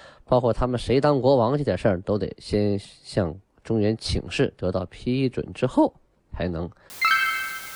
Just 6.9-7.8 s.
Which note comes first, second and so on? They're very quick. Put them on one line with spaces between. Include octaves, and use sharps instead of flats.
C7 E6 C#7 G6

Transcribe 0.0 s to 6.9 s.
包括他们谁当国王这点事儿，都得先向中原请示，得到批准之后，才能